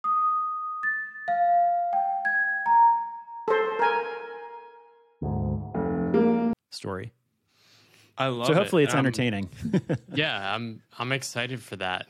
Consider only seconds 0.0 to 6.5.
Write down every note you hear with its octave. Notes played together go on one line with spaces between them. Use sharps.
D#6
A6
F5
G5
G#6
A#5
A4 C5
A#4 G#5
D2 G#2
F1
A#3